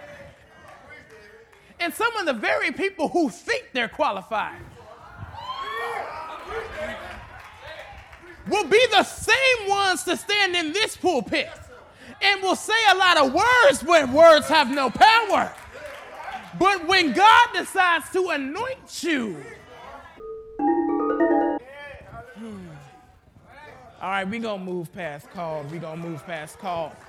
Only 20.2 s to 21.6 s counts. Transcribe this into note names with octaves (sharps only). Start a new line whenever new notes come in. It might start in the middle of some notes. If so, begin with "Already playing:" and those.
Already playing: A4
D4
E4
G#4
A4
C5
E4 E5
D4 D5
C5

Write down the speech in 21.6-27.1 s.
hmm. all right, we're going to move past called. We're going to move past called.